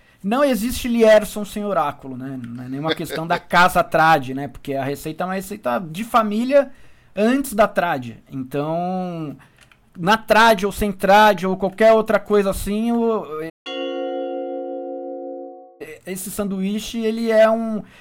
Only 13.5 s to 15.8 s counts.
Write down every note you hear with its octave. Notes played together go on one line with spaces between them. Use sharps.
C#4 F4 A#4 C5 F#5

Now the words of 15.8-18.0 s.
esse sanduíche ele é um